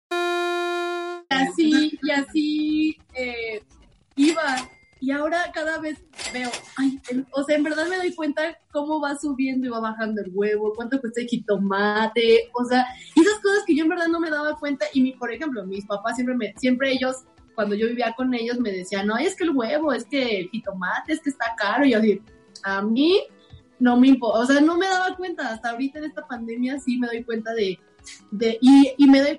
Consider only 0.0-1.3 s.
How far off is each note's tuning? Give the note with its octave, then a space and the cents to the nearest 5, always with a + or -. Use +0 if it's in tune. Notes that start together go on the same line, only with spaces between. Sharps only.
F4 +0